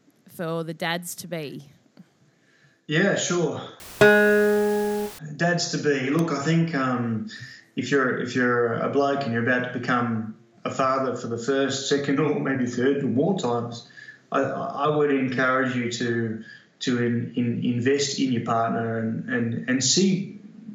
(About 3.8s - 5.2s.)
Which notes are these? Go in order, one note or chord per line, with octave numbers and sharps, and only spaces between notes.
G#3